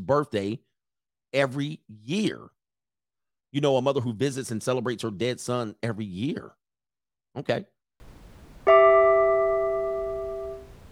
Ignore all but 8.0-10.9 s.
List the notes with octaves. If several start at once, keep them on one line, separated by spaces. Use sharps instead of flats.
G4 E5 D6